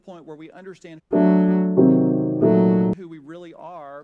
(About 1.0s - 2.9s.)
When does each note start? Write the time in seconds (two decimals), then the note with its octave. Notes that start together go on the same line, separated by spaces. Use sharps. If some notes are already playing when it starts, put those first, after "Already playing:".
1.13 F#3 A3 D4 A4
1.77 C3 D#3 F#3 C4 D#4
2.41 A#2 F#3 A3 D#4 A4